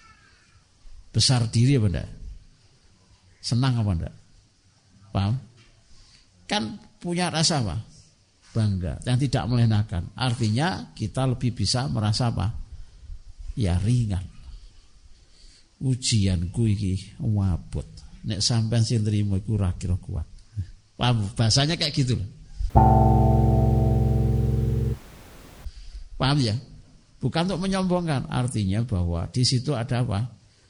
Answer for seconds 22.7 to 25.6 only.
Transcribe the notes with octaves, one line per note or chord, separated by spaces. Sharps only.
C2 A2